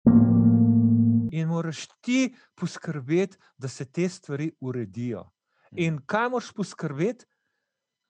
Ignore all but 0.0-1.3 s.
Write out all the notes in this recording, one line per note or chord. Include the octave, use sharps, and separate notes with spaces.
A2 F3 A3 A#3